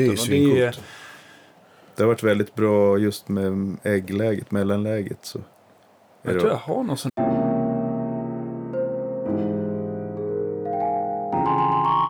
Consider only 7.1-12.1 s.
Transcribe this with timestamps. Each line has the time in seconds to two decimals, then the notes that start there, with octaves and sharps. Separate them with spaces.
7.17 C#2 C3 E3 A#3 C#4 E5 G5
8.73 C5
9.25 G#2 E3 G#3 E4 G4
10.17 G#4
10.29 A#4
10.65 F5
10.73 G5
10.80 F5 G#5
11.32 F2 C#3 E3 G5 A#5
11.46 G#5 C6
11.58 G#5 C6
11.72 G#5 C6
11.85 A#5 C#6